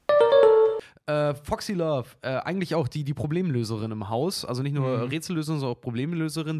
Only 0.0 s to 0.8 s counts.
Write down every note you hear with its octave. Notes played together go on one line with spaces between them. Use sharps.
D5
A#4
C#5
A4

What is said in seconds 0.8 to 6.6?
Äh, Foxy Love, äh, eigentlich auch die, die Problemlöserin im Haus. Also nicht nur Rätsellöserin, sondern auch Problemlöserin.